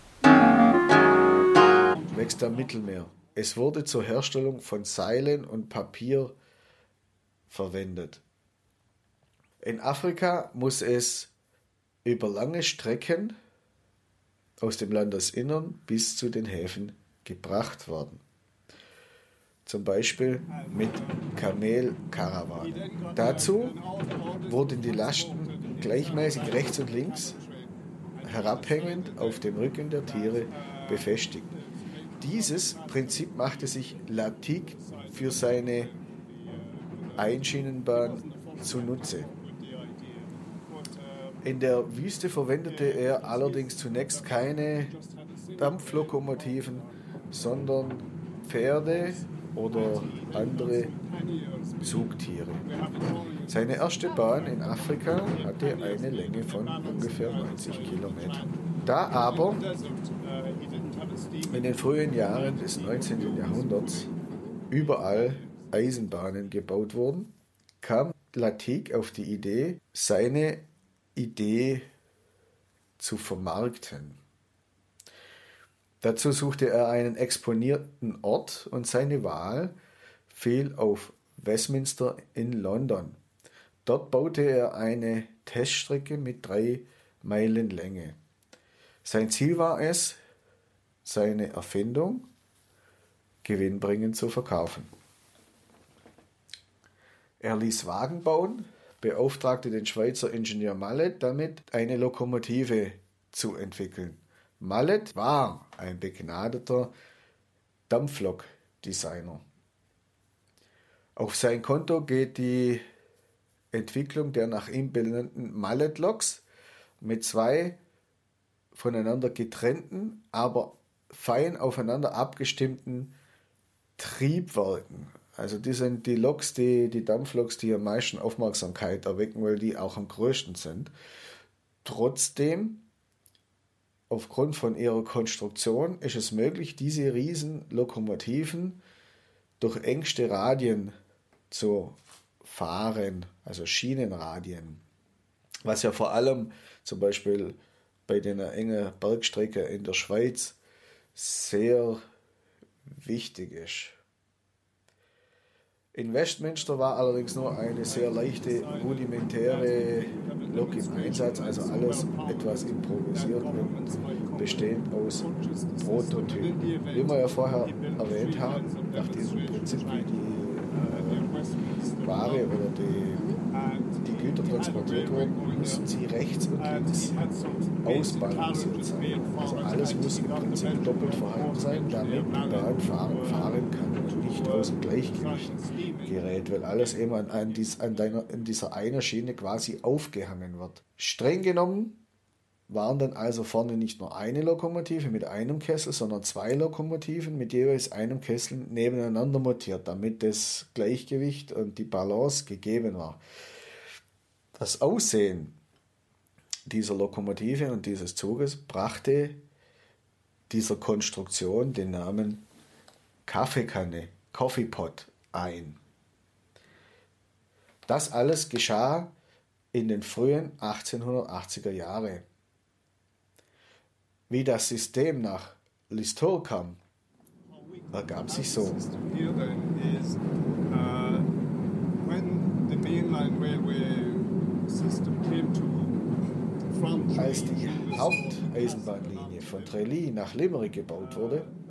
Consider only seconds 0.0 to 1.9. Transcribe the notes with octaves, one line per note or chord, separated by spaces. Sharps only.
F#2 D#3 G#3 C4 C#4
A#3
A#3
F4
F#2 D#3 G#3 C#4 F#4
G#2 F#3 A#3 F4 G#4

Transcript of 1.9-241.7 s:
wächst am Mittelmeer. Es wurde zur Herstellung von Seilen und Papier verwendet. In Afrika muss es über lange Strecken aus dem Landesinnern bis zu den Häfen gebracht werden. Zum Beispiel mit Kamelkarawanen. Dazu wurden die Lasten gleichmäßig rechts und links herabhängend auf dem Rücken der Tiere befestigt. Dieses Prinzip machte sich Latik für seine Einschienenbahn zunutze. In der Wüste verwendete er allerdings zunächst keine Dampflokomotiven, sondern Pferde oder andere Zugtiere. Seine erste Bahn in Afrika hatte eine Länge von ungefähr 90 Kilometern. Da aber in den frühen Jahren des 19. Jahrhunderts überall Eisenbahnen gebaut wurden, kam Latik auf die Idee, seine Idee zu vermarkten. Dazu suchte er einen exponierten Ort und seine Wahl fiel auf Westminster in London. Dort baute er eine Teststrecke mit drei Meilen Länge. Sein Ziel war es, seine Erfindung gewinnbringend zu verkaufen. Er ließ Wagen bauen, beauftragte den Schweizer Ingenieur Mallet damit, eine Lokomotive zu entwickeln. Mallet war ein begnadeter Dampflok-Designer. Auf sein Konto geht die Entwicklung der nach ihm benannten Mallet-Loks mit zwei voneinander getrennten, aber fein aufeinander abgestimmten Triebwerken. Also die sind die Loks, die, die Dampfloks, die am meisten Aufmerksamkeit erwecken, weil die auch am größten sind. Trotzdem, aufgrund von ihrer Konstruktion, ist es möglich, diese riesen Lokomotiven durch engste Radien zu fahren, also Schienenradien. Was ja vor allem zum Beispiel bei den engen Bergstrecke in der Schweiz sehr wichtig ist. In Westminster war allerdings nur eine sehr leichte, rudimentäre Lok im Einsatz, also alles etwas improvisiert und bestehend aus Prototypen. Wie wir ja vorher erwähnt haben, nach diesem Prinzip, wie die äh, Ware oder die, die Güter transportiert wurden, müssen sie rechts und links ausbalanciert sein. Also alles muss im Prinzip doppelt vorhanden sein, damit die Bahn fahren, fahren kann und nicht aus dem Gleichgewicht gerät, weil alles eben an, an, dies, an, deiner, an dieser einer Schiene quasi aufgehangen angefangen wird. Streng genommen waren dann also vorne nicht nur eine Lokomotive mit einem Kessel, sondern zwei Lokomotiven mit jeweils einem Kessel nebeneinander montiert, damit das Gleichgewicht und die Balance gegeben war. Das Aussehen dieser Lokomotive und dieses Zuges brachte dieser Konstruktion den Namen Kaffeekanne, Coffee Pot ein. Das alles geschah in den frühen 1880er Jahren. Wie das System nach Listowel kam, ergab sich so. Uh, Als die Haupteisenbahnlinie von Tralee nach Limerick gebaut wurde,